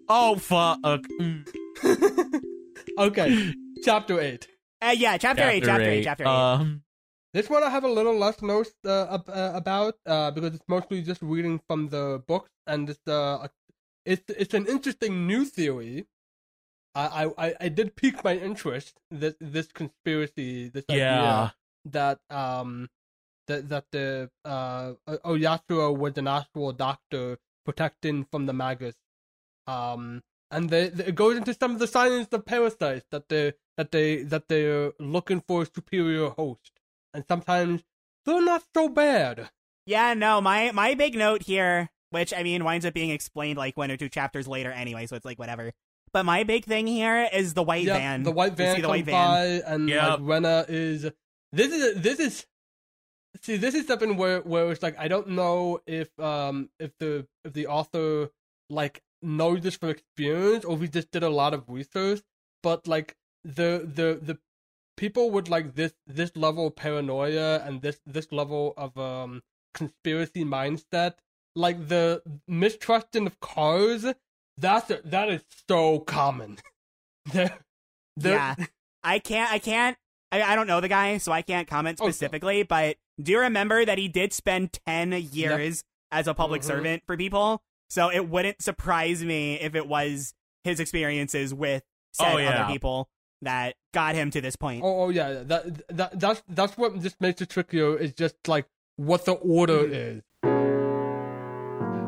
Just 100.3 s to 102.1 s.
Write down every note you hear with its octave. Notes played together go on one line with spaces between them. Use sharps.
B2 G#3 C#4
A2 F#3 A#3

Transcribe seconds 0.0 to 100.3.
Oh fuck. Okay, chapter eight. Uh, yeah, chapter, eight, chapter eight, chapter eight. Um, This one I have a little less notes uh, ab- uh, about uh, because it's mostly just reading from the books, and it's uh, it's it's an interesting new theory. I I, I- I did pique my interest this this conspiracy this yeah. idea that um that that the uh O- was an actual doctor protecting from the magus, um and they, they- it goes into some of the science of parasites that they that they that they're looking for a superior host and sometimes they're not so bad. Yeah, no, my my big note here, which I mean winds up being explained like one or two chapters later anyway, so it's like whatever. But my big thing here is the white yeah, van. the white van the white van. by, and Yep. like Rena is. This is this is. See, this is something where where it's like I don't know if um if the if the author like knows this from experience or if he just did a lot of research, but like the the the people with like this this level of paranoia and this this level of um conspiracy mindset, like the mistrusting of cars, that's a, that is so common. They're- they're- Yeah. I can't. I can't. I, I don't know the guy, so I can't comment Oh, specifically. But do you remember that he did spend ten years as a public Mhm. servant for people? So it wouldn't surprise me if it was his experiences with said Oh, yeah. other people that got him to this point. Oh, oh yeah, that that that's that's what just makes it trickier. Is just like what the order Mm-hmm. is.